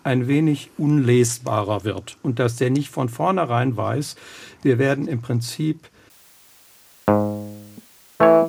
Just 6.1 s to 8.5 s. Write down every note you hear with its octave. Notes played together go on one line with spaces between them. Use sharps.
G#2
E3 A3 C#5